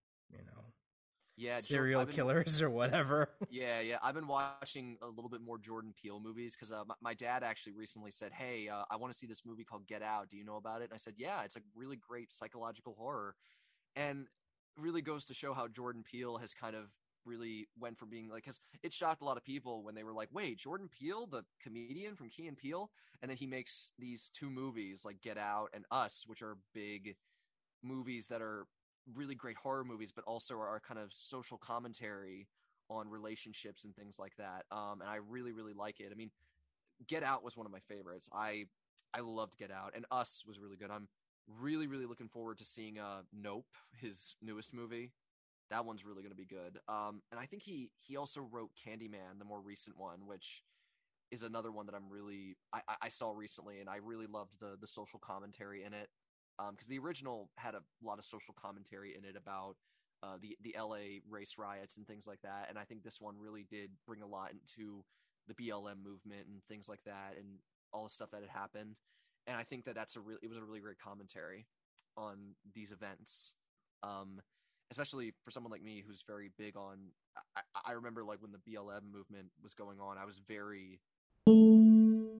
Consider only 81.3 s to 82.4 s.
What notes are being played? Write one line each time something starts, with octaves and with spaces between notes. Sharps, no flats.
A3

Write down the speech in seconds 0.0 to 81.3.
you know, Yeah, serial been- killers or whatever. Yeah, yeah. I've been watching a little bit more Jordan Peele movies because uh, my, my dad actually recently said, "Hey, uh, I want to see this movie called Get Out. Do you know about it?" And I said, "Yeah, it's a really great psychological horror," and it really goes to show how Jordan Peele has kind of really went from being like, because it shocked a lot of people when they were like, "Wait, Jordan Peele, the comedian from Key and Peele," and then he makes these two movies like Get Out and Us, which are big movies that are really great horror movies, but also are kind of social commentary on relationships and things like that. Um, and I really, really like it. I mean, Get Out was one of my favorites. I I loved Get Out, and Us was really good. I'm really, really looking forward to seeing uh Nope, his newest movie. That one's really going to be good. Um, and I think he he also wrote Candyman, the more recent one, which is another one that I'm really I, I I saw recently, and I really loved the the social commentary in it. Um, because the original had a lot of social commentary in it about uh, the the LA race riots and things like that. And I think this one really did bring a lot into the BLM movement and things like that, and all the stuff that had happened. And I think that that's a really it was a really great commentary on these events, um, especially for someone like me who's very big on. I, I remember like when the BLM movement was going on, I was very,